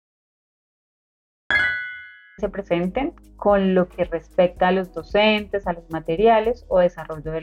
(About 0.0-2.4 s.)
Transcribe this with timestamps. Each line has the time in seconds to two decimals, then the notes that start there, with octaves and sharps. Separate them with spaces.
1.50 G#6
1.55 C7
1.59 F#6
1.64 B6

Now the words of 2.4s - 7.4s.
se presenten con lo que respecta a los docentes, a los materiales o desarrollo de